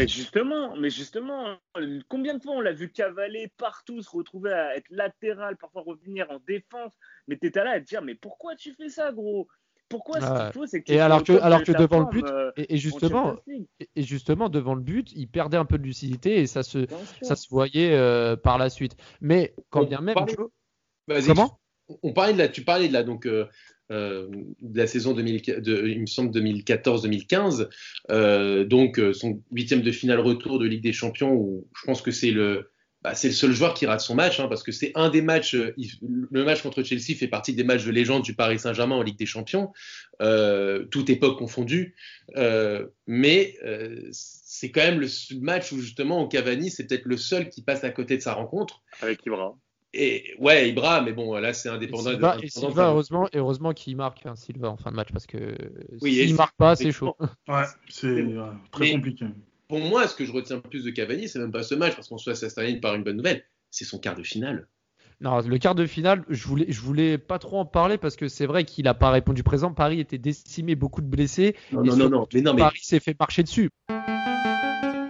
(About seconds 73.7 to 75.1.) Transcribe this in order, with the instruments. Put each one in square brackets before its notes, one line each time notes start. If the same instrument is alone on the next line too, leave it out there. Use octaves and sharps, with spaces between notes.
[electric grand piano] A3 [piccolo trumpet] G5
[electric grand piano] A3
B3
A3
C#4
C#4
C#4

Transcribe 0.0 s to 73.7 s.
Mais justement, mais justement, combien de fois on l'a vu cavaler partout, se retrouver à être latéral, parfois revenir en défense? Mais t'étais là à te dire, mais pourquoi tu fais ça, gros? Pourquoi ce qu'il faut, c'est que tu Et alors que, alors devant le but, euh, et, et en justement, et- justement devant le but, il perdait un peu de lucidité et ça se, ça se voyait euh, par la suite. Mais quand On bien même, parlait- Vas-y, comment? Tu- on parlait de la, tu parlais de la, donc, euh, euh, de la saison 2000, de, il me semble 2014-2015, euh, donc son huitième de finale retour de Ligue des Champions, où je pense que c'est le, bah, c'est le seul joueur qui rate son match, hein, parce que c'est un des matchs, euh, il- le match contre Chelsea fait partie des matchs de légende du Paris Saint-Germain en Ligue des Champions, euh, toute époque confondue, euh, mais euh, c'est quand même le match où justement au Cavani, c'est peut-être le seul qui passe à côté de sa rencontre. Avec Ibra. Et ouais, Ibra, mais bon, là c'est Et indépendant. Silva, et Silva, de- heureusement, et heureusement qu'il marque hein, Silva en fin de match parce que Oui, s'il et- marque pas, c'est chaud. Ouais, c'est euh, très Mais- compliqué. Pour moi, ce que je retiens le plus de Cavani, c'est même pas ce match, parce qu'on soit ça se termine par une bonne nouvelle, c'est son quart de finale. Non, le quart de finale, je voulais, je voulais pas trop en parler parce que c'est vrai qu'il a pas répondu présent. Paris était décimé, beaucoup de blessés. Non, non, non, surtout, non, mais non, mais Paris s'est fait marcher dessus.